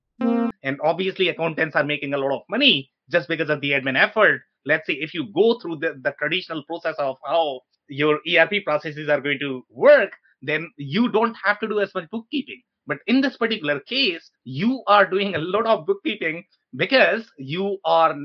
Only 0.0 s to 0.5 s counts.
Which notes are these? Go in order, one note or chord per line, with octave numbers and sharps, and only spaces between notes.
A#3 C4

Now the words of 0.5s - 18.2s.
And obviously accountants are making a lot of money just because of the admin effort. Let's say if you go through the, the traditional process of how your ERP processes are going to work, then you don't have to do as much bookkeeping. But in this particular case, you are doing a lot of bookkeeping because you are